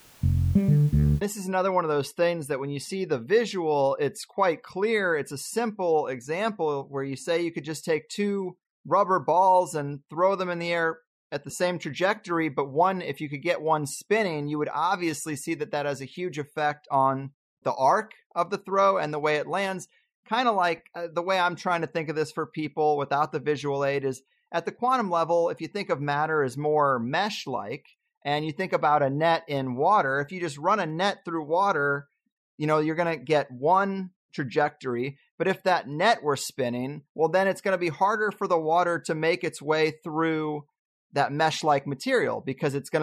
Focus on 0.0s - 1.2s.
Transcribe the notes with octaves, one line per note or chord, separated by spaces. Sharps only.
F1
G3
D3
D2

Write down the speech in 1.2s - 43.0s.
this is another one of those things that when you see the visual, it's quite clear. It's a simple example where you say you could just take two rubber balls and throw them in the air at the same trajectory, but one, if you could get one spinning, you would obviously see that that has a huge effect on the arc of the throw and the way it lands. Kind of like uh, the way I'm trying to think of this for people without the visual aid is at the quantum level, if you think of matter as more mesh like, and you think about a net in water, if you just run a net through water, you know, you're going to get one trajectory. But if that net were spinning, well, then it's going to be harder for the water to make its way through that mesh like material because it's going